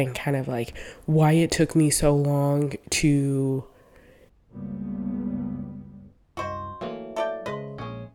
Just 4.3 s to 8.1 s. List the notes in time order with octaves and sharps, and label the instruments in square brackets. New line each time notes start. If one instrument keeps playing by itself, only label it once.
[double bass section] F#1 C#2 G3 B3
[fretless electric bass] C2 F#2 [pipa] F#4 C5 [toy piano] D#5 F5 F#5
[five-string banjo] E3 A#3 B4 [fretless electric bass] F#3 A3
[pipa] A4 D5 G5 [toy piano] E5
[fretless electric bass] C#3 G#3 [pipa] B4 [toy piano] C5 C6 [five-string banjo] D#5
[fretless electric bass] A#1 [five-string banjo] G#3 C#4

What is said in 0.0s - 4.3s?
and kind of like why it took me so long to